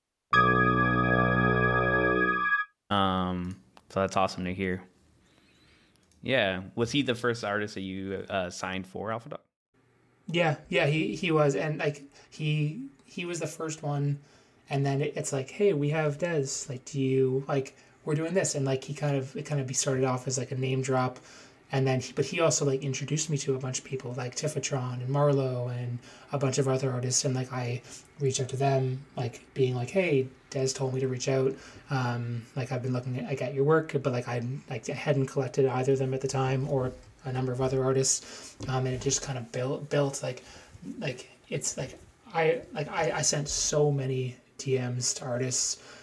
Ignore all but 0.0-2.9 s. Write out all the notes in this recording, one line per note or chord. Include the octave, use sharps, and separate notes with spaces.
B1 D6 D#6 G#6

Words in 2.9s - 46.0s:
Um, so that's awesome to hear. Yeah, was he the first artist that you uh, signed for Alphadoggg? Yeah, yeah, he he was, and like he he was the first one, and then it, it's like, hey, we have Des. Like, do you like we're doing this? And like he kind of it kind of started off as like a name drop, and then he, but he also like introduced me to a bunch of people like Tiffatron and Marlowe and a bunch of other artists, and like I reached out to them, like being like, hey, Des told me to reach out. Um, like I've been looking at, like, at your work, but like I like I hadn't collected either of them at the time or a number of other artists, um, and it just kind of built built like like it's like I like I, I sent so many DMs to artists,